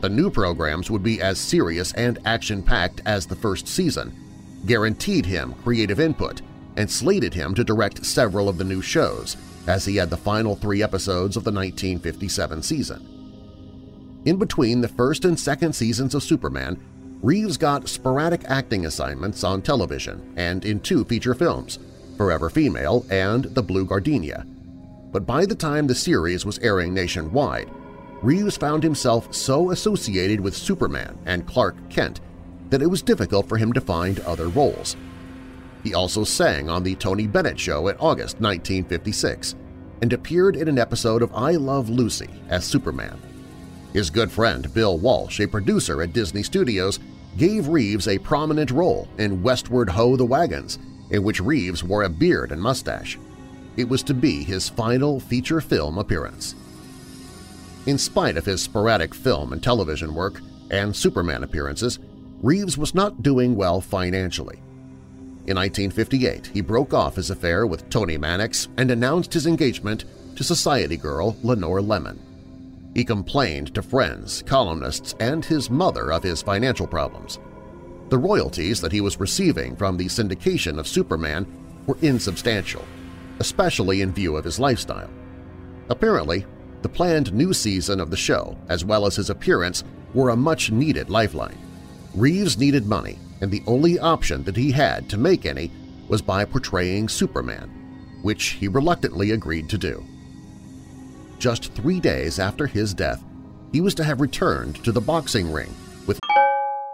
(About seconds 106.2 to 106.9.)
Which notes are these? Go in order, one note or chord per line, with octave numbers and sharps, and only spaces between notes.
D6
G#5
C#5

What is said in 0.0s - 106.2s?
the new programs would be as serious and action-packed as the first season, guaranteed him creative input, and slated him to direct several of the new shows, as he had the final three episodes of the 1957 season. In between the first and second seasons of Superman, Reeves got sporadic acting assignments on television and in two feature films, Forever Female and The Blue Gardenia. But by the time the series was airing nationwide, Reeves found himself so associated with Superman and Clark Kent that it was difficult for him to find other roles. He also sang on The Tony Bennett Show in August 1956 and appeared in an episode of I Love Lucy as Superman. His good friend Bill Walsh, a producer at Disney Studios, gave Reeves a prominent role in Westward Ho the Wagons, in which Reeves wore a beard and mustache. It was to be his final feature film appearance. In spite of his sporadic film and television work and Superman appearances, Reeves was not doing well financially. In 1958, he broke off his affair with Toni Mannix and announced his engagement to society girl Lenore Lemmon. He complained to friends, columnists, and his mother of his financial problems. The royalties that he was receiving from the syndication of Superman were insubstantial, especially in view of his lifestyle. Apparently, the planned new season of the show, as well as his appearance, were a much-needed lifeline. Reeves needed money, and the only option that he had to make any was by portraying Superman, which he reluctantly agreed to do just three days after his death, he was to have returned to the boxing ring with